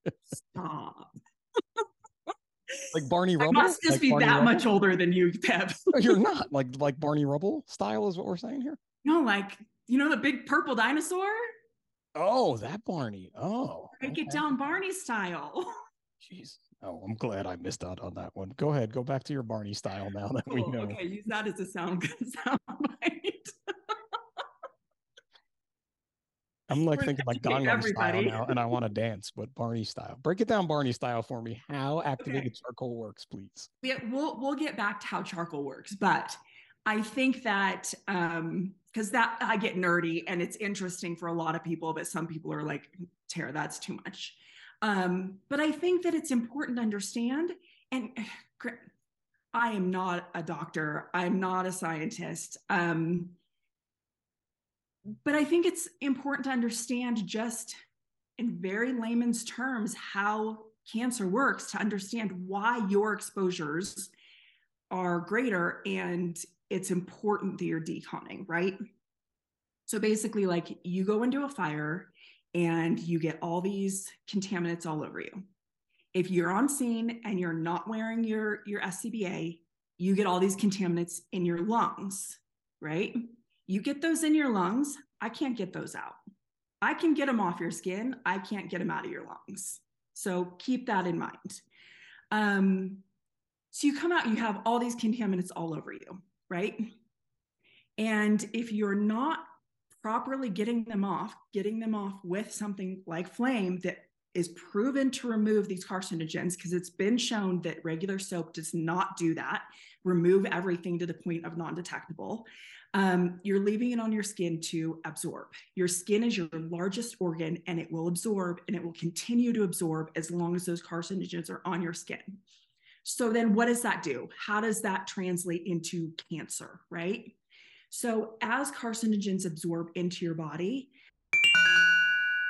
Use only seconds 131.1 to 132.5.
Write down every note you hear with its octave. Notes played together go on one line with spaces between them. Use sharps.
D7
F7
F#6
G#6
F#6